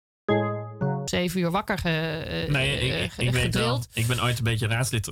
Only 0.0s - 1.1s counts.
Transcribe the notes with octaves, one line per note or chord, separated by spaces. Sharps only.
A2 G#3 G#4
C#3 F#3